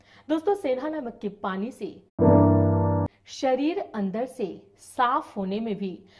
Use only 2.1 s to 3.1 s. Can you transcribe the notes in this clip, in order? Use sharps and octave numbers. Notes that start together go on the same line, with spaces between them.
G2 E3 A#3 D4